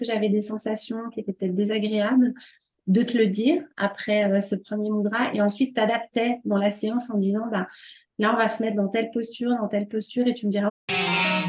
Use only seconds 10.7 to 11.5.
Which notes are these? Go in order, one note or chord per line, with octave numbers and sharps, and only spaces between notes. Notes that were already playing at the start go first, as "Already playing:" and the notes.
F#3 G4
F3
A#4
F#3
D#4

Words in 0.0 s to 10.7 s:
j'avais des sensations qui étaient peut-être désagréables, de te le dire après ce premier mudra, et ensuite t'adaptais dans la séance en disant bah Là, on va se mettre dans telle posture, dans telle posture, et tu me diras